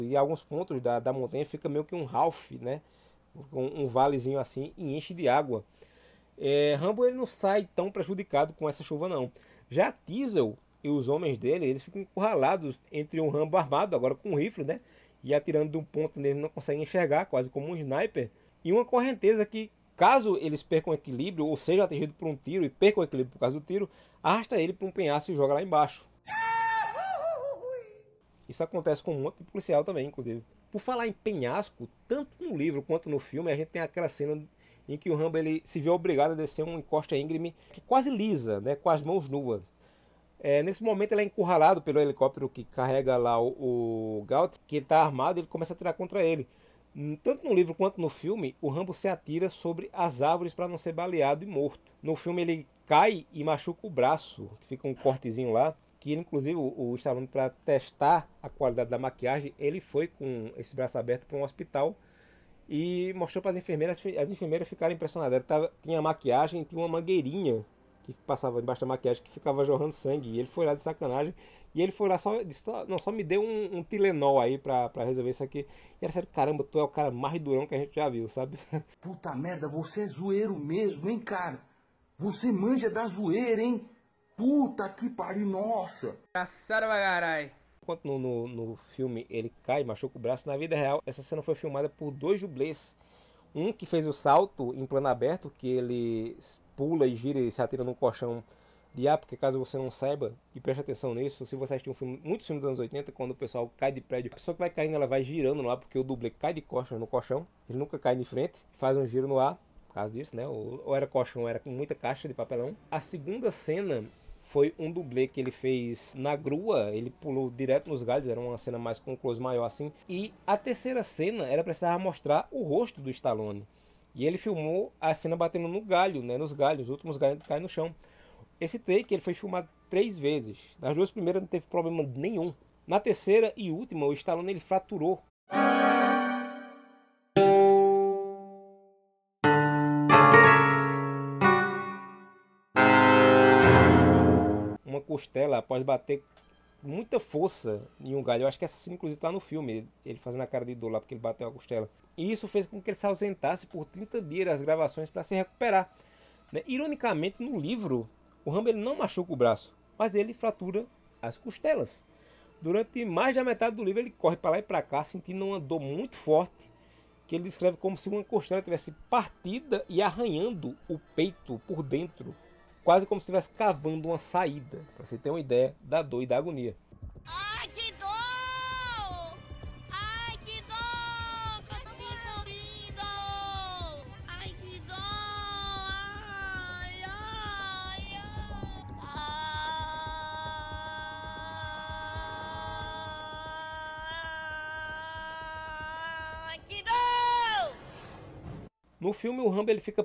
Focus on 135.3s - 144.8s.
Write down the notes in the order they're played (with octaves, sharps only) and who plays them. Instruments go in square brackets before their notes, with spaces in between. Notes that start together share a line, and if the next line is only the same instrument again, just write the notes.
[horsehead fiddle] G#3 C#4 [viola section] B3 F#5 G5 [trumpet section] A#4 C#5 D5
[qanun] G3
[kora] D3
C#3 A3 G#4 D5
A4 A#4
C#5 E5
G3 F#4
[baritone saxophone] G#2 [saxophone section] C3
[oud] F2 B2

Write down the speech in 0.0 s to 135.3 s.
e alguns pontos da, da montanha fica meio que um Ralph, né? um, um valezinho assim e enche de água. É, Rambo ele não sai tão prejudicado com essa chuva não. Já Diesel e os homens dele, eles ficam encurralados entre um Rambo armado, agora com um rifle, né? E atirando de um ponto onde eles não conseguem enxergar, quase como um sniper. E uma correnteza que, caso eles percam equilíbrio, ou sejam atingidos por um tiro e percam equilíbrio por causa do tiro, arrasta ele para um penhasco e joga lá embaixo. Isso acontece com um monte de policial também, inclusive. Por falar em penhasco, tanto no livro quanto no filme, a gente tem aquela cena em que o Rambo ele se vê obrigado a descer uma encosta íngreme que quase lisa, né, com as mãos nuas. É, nesse momento ele é encurralado pelo helicóptero que carrega lá o, o Gaut, que ele está armado e ele começa a atirar contra ele. Tanto no livro quanto no filme, o Rambo se atira sobre as árvores para não ser baleado e morto. No filme ele cai e machuca o braço, fica um cortezinho lá que inclusive o, o Stallone para testar a qualidade da maquiagem, ele foi com esse braço aberto para um hospital e mostrou para as enfermeiras, as enfermeiras ficaram impressionadas. Tava, tinha maquiagem, tinha uma mangueirinha que passava debaixo da maquiagem que ficava jorrando sangue. E ele foi lá de sacanagem. E ele foi lá só, disse, não, só me deu um, um Tilenol aí pra resolver isso aqui. E era sério, caramba, tu é o cara mais durão que a gente já viu, sabe? Puta merda, você é zoeiro mesmo, hein, cara? Você manja da zoeira, hein? Puta que pariu, nossa! Engraçado pra caralho. Enquanto no, no, no, filme ele cai, machuca o braço, na vida real essa cena foi filmada por dois dublês. Um que fez o salto em plano aberto, que ele pula e gira e se atira num colchão de ar, porque caso você não saiba, e preste atenção nisso, se você assistir um filme, muitos filmes dos anos 80, quando o pessoal cai de prédio, a pessoa que vai caindo, ela vai girando no ar, porque o dublê cai de costas no colchão, ele nunca cai de frente, faz um giro no ar, por causa disso, né? Ou, ou era colchão, ou era com muita caixa de papelão. A segunda cena foi um dublê que ele fez na grua, ele pulou direto nos galhos, era uma cena mais com um close maior assim. E a terceira cena era precisar mostrar o rosto do Stallone. E ele filmou a cena batendo no galho, né, nos galhos, os últimos galhos caem no chão. Esse take ele foi filmado três vezes. Nas duas primeiras não teve problema nenhum. Na terceira e última, o Stallone ele fraturou